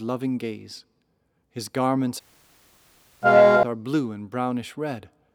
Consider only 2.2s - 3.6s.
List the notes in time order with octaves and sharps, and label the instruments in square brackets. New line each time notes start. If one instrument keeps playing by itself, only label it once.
[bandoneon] B2 G#3 [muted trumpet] F5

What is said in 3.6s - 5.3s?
are blue and brownish red